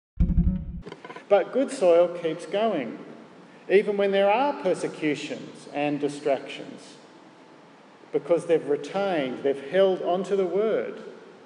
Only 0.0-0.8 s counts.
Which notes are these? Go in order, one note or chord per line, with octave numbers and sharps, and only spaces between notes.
F3
F#3
F3
F#3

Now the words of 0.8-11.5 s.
But good soil keeps going, even when there are persecutions and distractions, because they've retained, they've held onto the word.